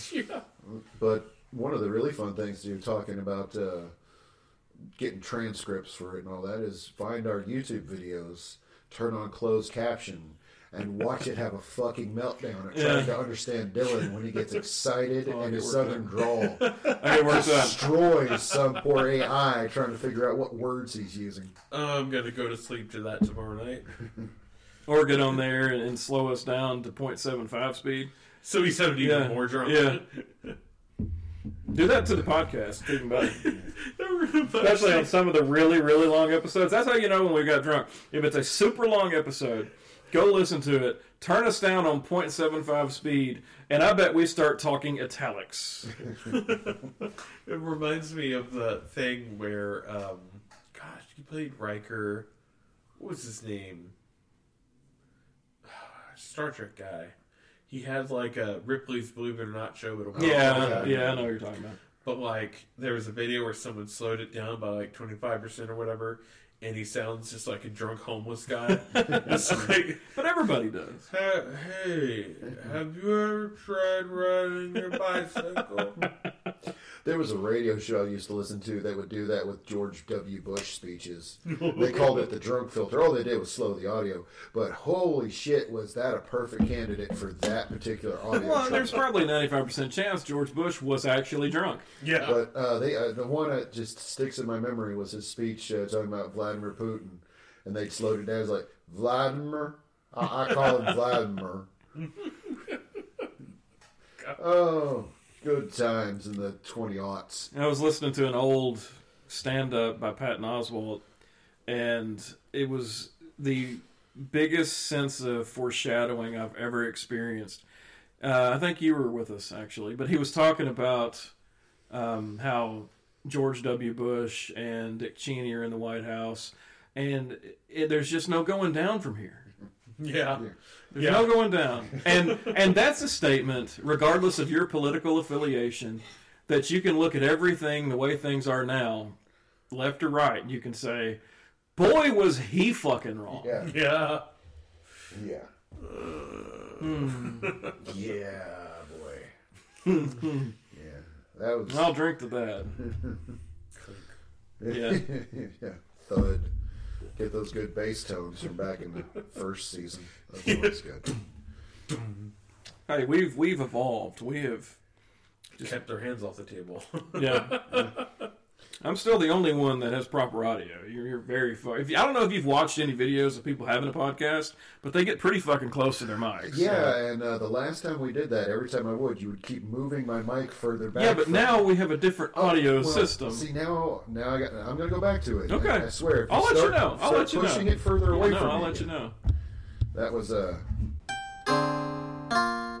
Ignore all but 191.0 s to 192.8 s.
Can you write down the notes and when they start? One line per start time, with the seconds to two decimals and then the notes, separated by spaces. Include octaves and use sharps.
191.09 G5
191.47 D3 C4 G#4
192.31 A#3 F4